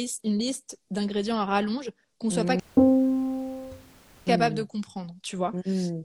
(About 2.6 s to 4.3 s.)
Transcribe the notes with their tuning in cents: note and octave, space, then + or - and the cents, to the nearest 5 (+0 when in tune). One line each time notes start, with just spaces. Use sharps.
C4 +5